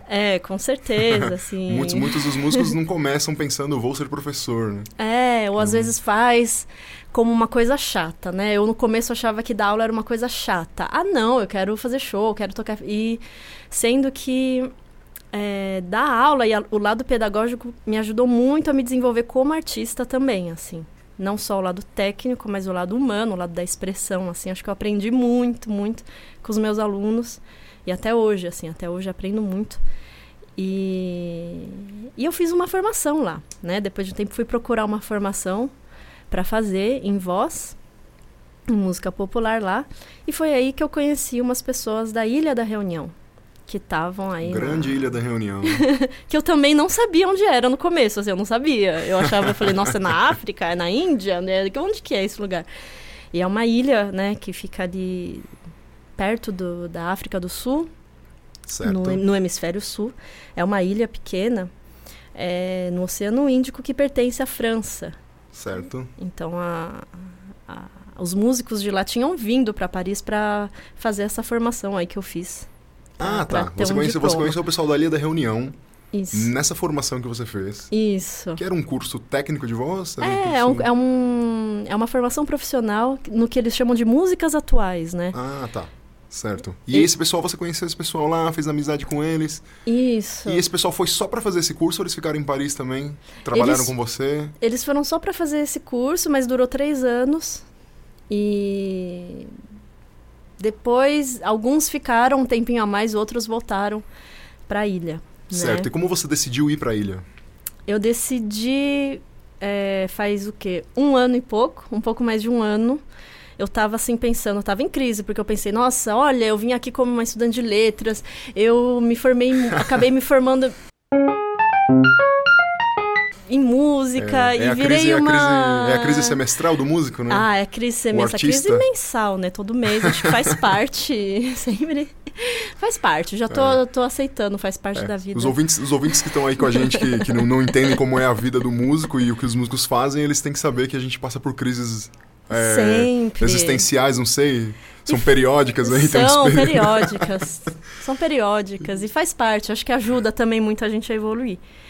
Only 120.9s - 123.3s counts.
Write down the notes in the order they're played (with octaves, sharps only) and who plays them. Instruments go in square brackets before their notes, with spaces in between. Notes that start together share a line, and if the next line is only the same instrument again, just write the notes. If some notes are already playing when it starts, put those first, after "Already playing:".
[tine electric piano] C#4
G#4
A5
G5
C3
F6
C#5
F6
F5
A#5
G#4
B6